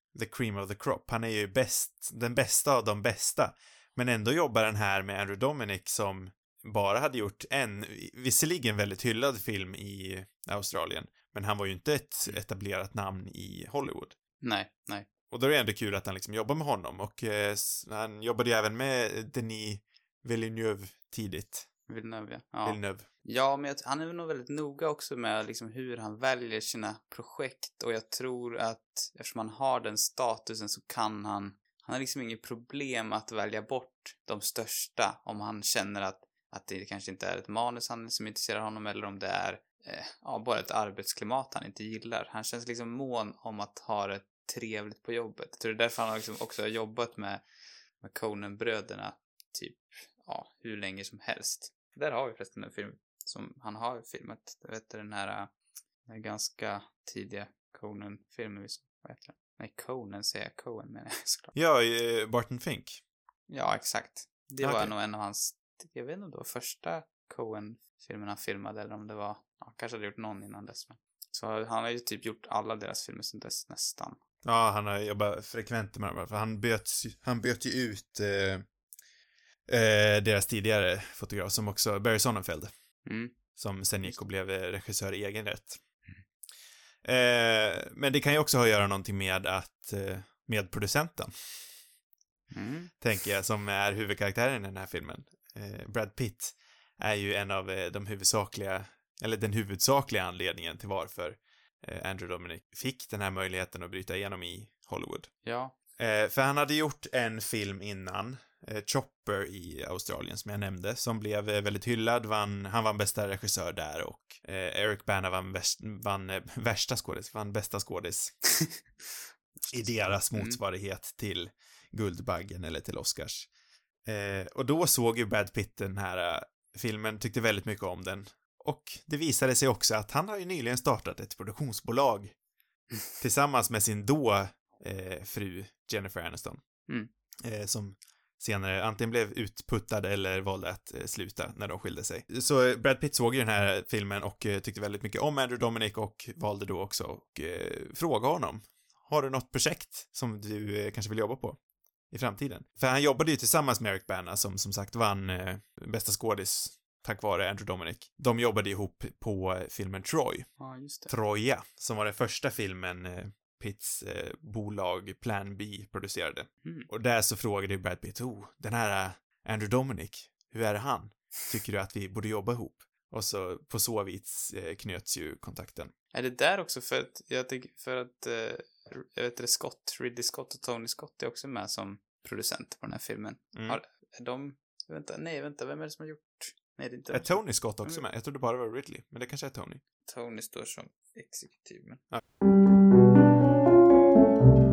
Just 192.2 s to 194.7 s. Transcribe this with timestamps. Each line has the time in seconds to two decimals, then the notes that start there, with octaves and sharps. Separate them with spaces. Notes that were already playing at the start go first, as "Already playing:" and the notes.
192.41 G3
192.66 G3
192.91 B2
193.15 D4
193.41 C#4
193.66 F4
193.90 C#4
194.15 A3
194.40 C2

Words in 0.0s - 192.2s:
the cream of the crop. Han är ju bäst, den bästa av de bästa. Men ändå jobbar den här med Andrew Dominic som bara hade gjort en, visserligen väldigt hyllad film i Australien, men han var ju inte ett etablerat namn i Hollywood. Nej, nej. Och då är det ändå kul att han liksom jobbar med honom och eh, han jobbade ju även med Denis Villeneuve tidigt. Villeneuve, ja. ja. Villeneuve. Ja, men jag, han är nog väldigt noga också med liksom hur han väljer sina projekt och jag tror att eftersom han har den statusen så kan han, han har liksom inget problem att välja bort de största om han känner att, att det kanske inte är ett manus han som intresserar honom eller om det är eh, ja, bara ett arbetsklimat han inte gillar. Han känns liksom mån om att ha det trevligt på jobbet. Jag tror det är därför han liksom också har jobbat med, med Conan-bröderna typ, ja, hur länge som helst. Där har vi förresten en film som han har filmat. Du vet den här, den här ganska tidiga Conan-filmen. Vad heter den? Nej, Conan säger jag. Coen menar jag såklart. Ja, eh, Barton Fink. Ja, exakt. Det var Okej. nog en av hans, jag vet inte om det var första Coen-filmen han filmade eller om det var, ja, kanske hade gjort någon innan dess. Men. Så han har ju typ gjort alla deras filmer sedan dess nästan. Ja, han har jobbat frekvent med dem, för han böt, han böt ju ut eh, eh, deras tidigare fotograf som också, Barry Sonnenfeld. Mm. som sen gick och blev eh, regissör i egen rätt. Eh, men det kan ju också ha att göra någonting med att, eh, med producenten, Mm. tänker jag, som är huvudkaraktären i den här filmen. Eh, Brad Pitt är ju en av eh, de huvudsakliga, eller den huvudsakliga anledningen till varför Andrew Dominic fick den här möjligheten att bryta igenom i Hollywood. Ja. Eh, för han hade gjort en film innan, eh, Chopper i Australien, som jag nämnde, som blev eh, väldigt hyllad, vann, han vann bästa regissör där och eh, Eric Bana vann, värst, vann eh, värsta skådis, vann bästa skådis i deras Mm. motsvarighet till Guldbaggen eller till Oscars. Eh, och då såg ju Brad Pitt den här filmen, tyckte väldigt mycket om den. Och det visade sig också att han har ju nyligen startat ett produktionsbolag tillsammans med sin då eh, fru Jennifer Aniston. Mm. Eh, som senare antingen blev utputtad eller valde att eh, sluta när de skilde sig. Så Brad Pitt såg ju den här filmen och eh, tyckte väldigt mycket om Andrew Dominic och valde då också att eh, fråga honom. Har du något projekt som du kanske vill jobba på i framtiden? För han jobbade ju tillsammans med Eric Bana som som sagt vann eh, bästa skådis tack vare Andrew Dominic. De jobbade ihop på filmen Troy. Ja. Troja, som var den första filmen eh, Pitts eh, bolag Plan B producerade. Mm. Och där så frågade ju Brad Pitt, oh, den här eh, Andrew Dominic, hur är det han? Tycker du att vi borde jobba ihop? Och så på så vis eh, knöts ju kontakten. Är det där också för att, jag tycker, för att, eh, jag vet inte, Scott, Ridley Scott och Tony Scott är också med som producent på den här filmen. Mm. Har, är de, vänta, nej, vänta, vem är det som har gjort? Nej, det är inte Är Tony Scott också med? Jag trodde bara det var Ridley, men det kanske är Tony. Tony står som exekutiv, men...